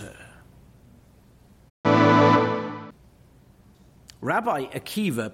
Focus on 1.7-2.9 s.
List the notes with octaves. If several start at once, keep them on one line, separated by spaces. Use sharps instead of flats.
A2 E3 B3 D4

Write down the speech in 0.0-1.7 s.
her.